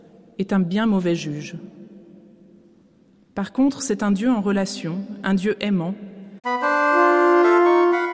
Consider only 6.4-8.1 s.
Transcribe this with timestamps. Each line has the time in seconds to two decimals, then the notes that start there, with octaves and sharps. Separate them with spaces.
6.45 B3 B5
6.62 D4 C5
6.94 F4
7.43 A4 E5 F5
7.65 D#4 C#6
7.92 F5 F#5 B5